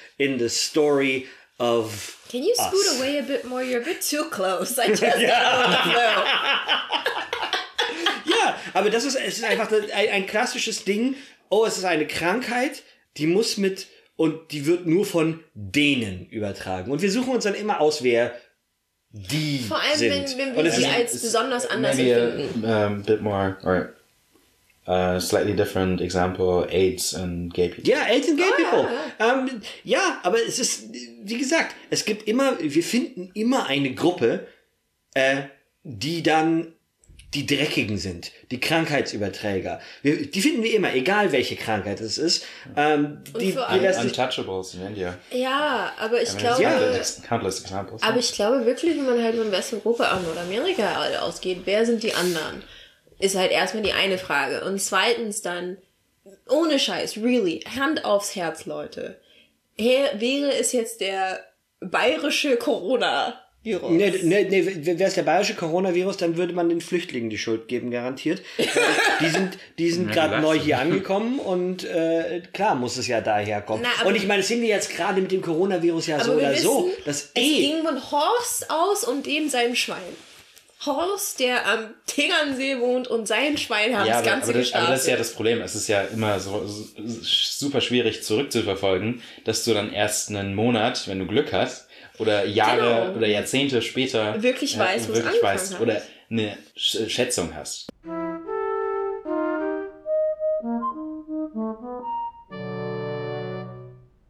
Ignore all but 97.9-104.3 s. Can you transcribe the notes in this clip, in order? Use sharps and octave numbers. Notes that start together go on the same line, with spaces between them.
F3 E4
G4 A4
D#4 F4
G4
D#5
D#5
A#3
C6
D#4
D#4
A3
B3
A#5
B2 D3 F#3 D5